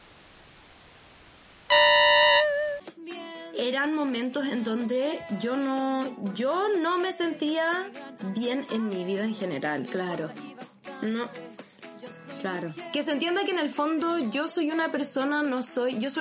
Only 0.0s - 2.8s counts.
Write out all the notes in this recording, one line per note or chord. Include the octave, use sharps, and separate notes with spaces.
D5 A#5 B5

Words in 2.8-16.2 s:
eran momentos en donde yo no, yo no me sentía bien en mi vida en general. Claro, No, claro. que se entienda que en el fondo yo soy una persona, no soy, yo soy